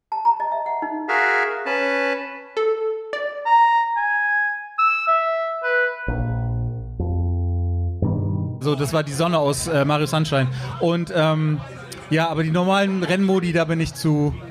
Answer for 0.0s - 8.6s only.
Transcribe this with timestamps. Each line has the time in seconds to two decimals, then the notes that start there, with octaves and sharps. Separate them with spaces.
0.12 A5
0.25 A#5
0.40 D#5
0.52 E5
0.66 F#5
0.82 D#4
1.09 F#4 G#4 A#4 E5 F5
1.66 C#4 B4 A5
2.57 A4
3.13 D5
3.46 A#5
3.97 G#5
4.79 E6
5.08 E5
5.63 B4
6.08 A#1
6.99 F2
8.02 G2 B2 D#3 G3